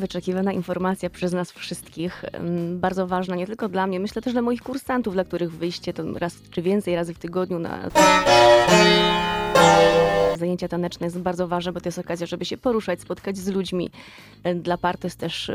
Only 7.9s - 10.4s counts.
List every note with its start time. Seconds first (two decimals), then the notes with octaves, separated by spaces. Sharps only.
7.95 F#3 D4 D#4
8.26 A#2 C#4
8.68 F3 G#3
9.55 G2 E3 C5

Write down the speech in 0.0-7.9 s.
wyczekiwana informacja przez nas wszystkich, bardzo ważna nie tylko dla mnie, myślę też dla moich kursantów, dla których wyjście to raz czy więcej razy w tygodniu na